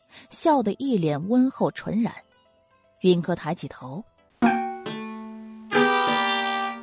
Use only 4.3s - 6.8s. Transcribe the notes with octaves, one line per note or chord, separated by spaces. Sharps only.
A#3 F#4 G5
A3
B3 G4 G#4 A#4 G6
A#3 D5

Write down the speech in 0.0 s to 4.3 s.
笑得一脸温厚纯然。云柯抬起头，